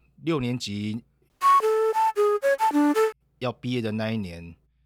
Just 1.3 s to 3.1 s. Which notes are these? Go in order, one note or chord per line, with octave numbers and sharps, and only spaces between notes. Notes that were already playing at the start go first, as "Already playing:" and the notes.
C#6
A4
A5
G#4
C#5
A5
D4
A4